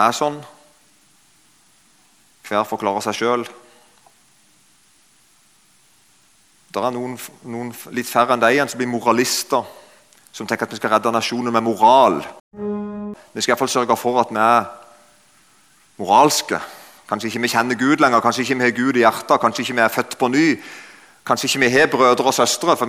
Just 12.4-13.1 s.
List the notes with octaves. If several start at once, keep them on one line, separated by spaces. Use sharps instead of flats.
G#3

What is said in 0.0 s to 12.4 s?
er sånn. Hver forklarer seg sjøl. Det er noen, noen, litt færre enn deg igjen som blir moralister som tenker at vi skal redde nasjonen med moral.